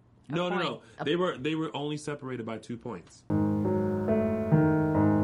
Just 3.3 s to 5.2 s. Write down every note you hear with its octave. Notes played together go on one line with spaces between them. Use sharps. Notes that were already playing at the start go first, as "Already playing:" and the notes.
Already playing: G#2 D#3
F#3
A3
D#3
G#2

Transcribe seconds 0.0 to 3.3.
no, no, no! point. A- They were they were only separated by two points.